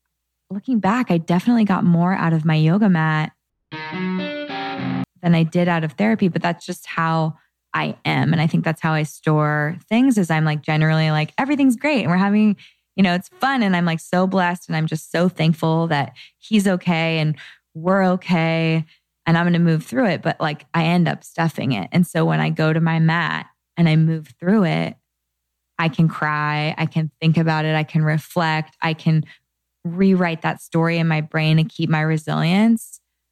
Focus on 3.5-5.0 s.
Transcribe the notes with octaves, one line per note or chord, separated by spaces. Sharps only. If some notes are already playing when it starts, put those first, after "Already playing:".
D#3
F#3
D4
C#4 G4
F#2 C3